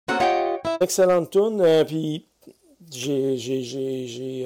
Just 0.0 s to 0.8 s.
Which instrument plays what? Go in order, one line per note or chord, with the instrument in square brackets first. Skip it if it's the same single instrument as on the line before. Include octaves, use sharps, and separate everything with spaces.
[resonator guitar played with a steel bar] A#3 F#4 A4 [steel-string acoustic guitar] C4 C#4 F#5
[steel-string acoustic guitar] F4 G4 D#5 [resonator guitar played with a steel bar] C#5 F#5 G5
[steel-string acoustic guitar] E4 E5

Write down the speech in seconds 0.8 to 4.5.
excellente tune. puis j'ai